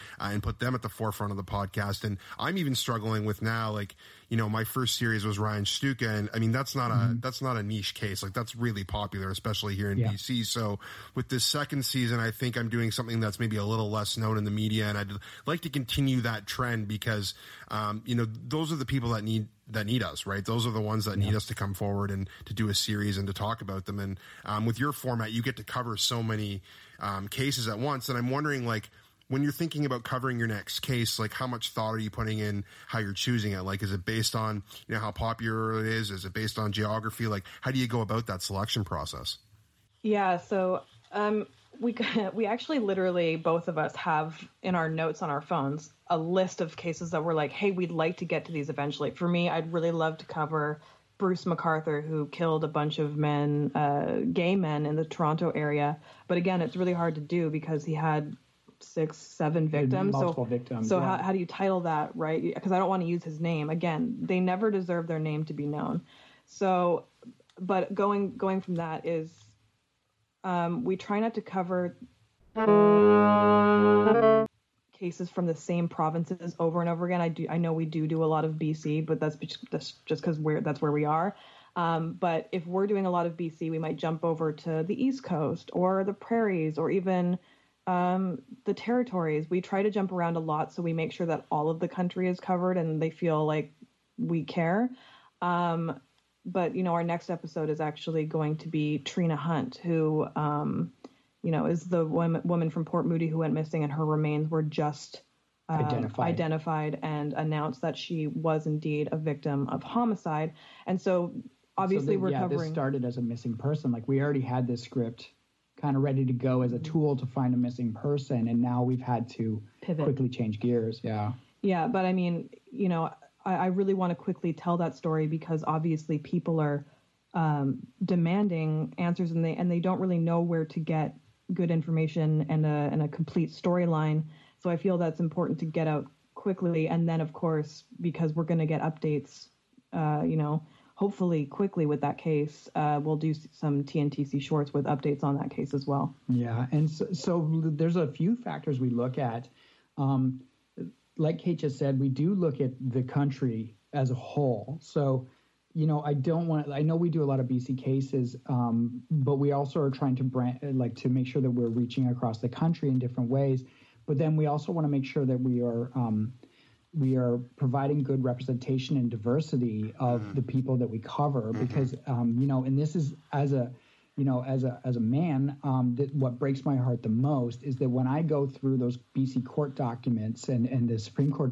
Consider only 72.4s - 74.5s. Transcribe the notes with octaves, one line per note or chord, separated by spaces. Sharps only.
A3
E3 G#3
G#2
G#2
G#2
C#3 A3
A#3
A3